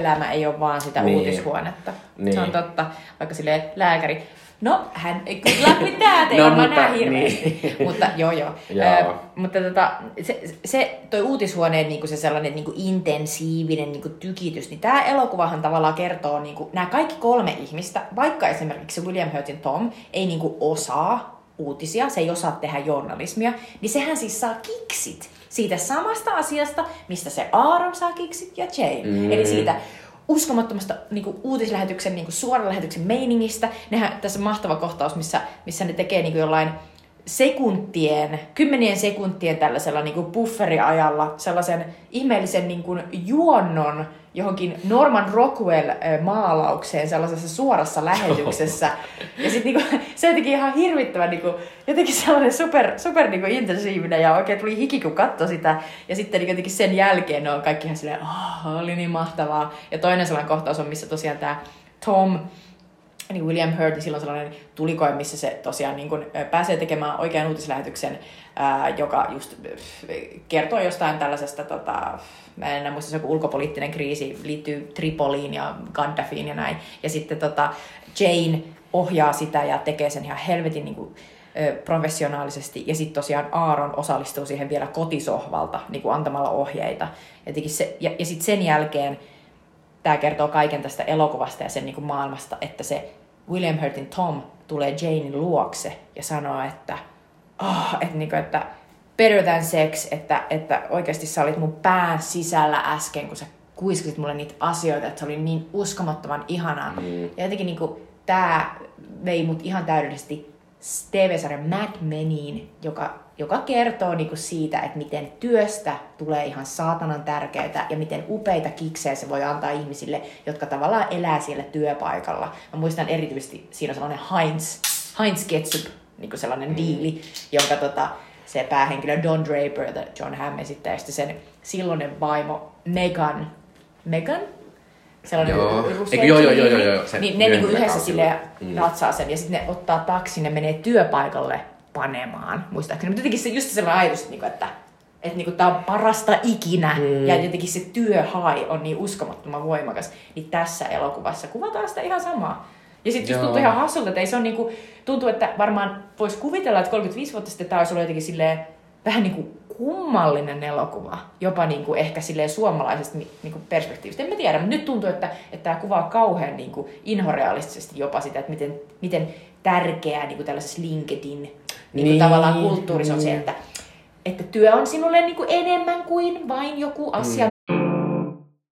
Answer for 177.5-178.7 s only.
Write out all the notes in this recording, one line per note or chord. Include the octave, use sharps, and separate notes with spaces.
D2 D3 F3